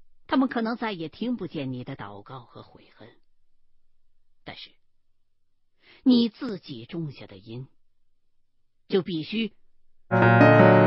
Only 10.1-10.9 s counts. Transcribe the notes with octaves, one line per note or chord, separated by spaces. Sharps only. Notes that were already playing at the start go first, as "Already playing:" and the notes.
Already playing: A#2 F#3
A#2
D3 D#5
F#3